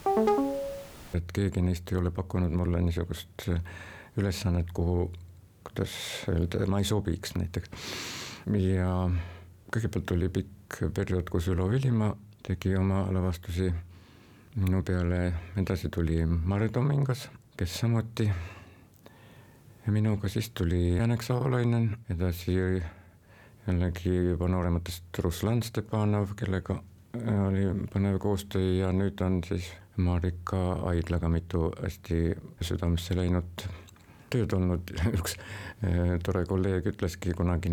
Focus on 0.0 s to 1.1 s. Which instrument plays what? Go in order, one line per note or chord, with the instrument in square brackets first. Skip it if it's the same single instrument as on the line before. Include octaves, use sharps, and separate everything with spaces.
[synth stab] G4
A3
G#4
C#4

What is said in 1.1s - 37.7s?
et keegi neist ei ole pakkunud mulle niisugust ülesannet, kuhu, kuidas öelda, ma ei sobiks näiteks. ja kõigepealt oli pikk periood, kus Ülo Villimaa tegi oma lavastusi minu peale, edasi tuli Mare Tomingas, kes samuti ja minuga siis tuli Janek Savolainen, edasi jällegi juba noorematest Ruslan Stepanov, kellega äh, oli põnev koostöö ja nüüd on siis Marika Aidlaga mitu hästi südamesse läinud tööd olnud, üks äh, tore kolleeg ütleski kunagi